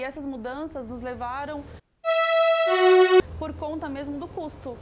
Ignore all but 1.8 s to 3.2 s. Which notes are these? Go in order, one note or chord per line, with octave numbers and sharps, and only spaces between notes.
E5
F#4